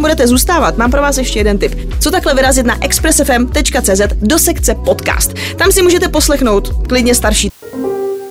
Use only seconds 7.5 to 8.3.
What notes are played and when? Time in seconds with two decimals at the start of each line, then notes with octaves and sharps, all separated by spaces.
7.62 A#4
7.73 C4
7.84 G4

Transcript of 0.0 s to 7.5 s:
budete zůstávat, mám pro vás ještě jeden tip. Co takhle vyrazit na expressfm.cz do sekce podcast. Tam si můžete poslechnout klidně starší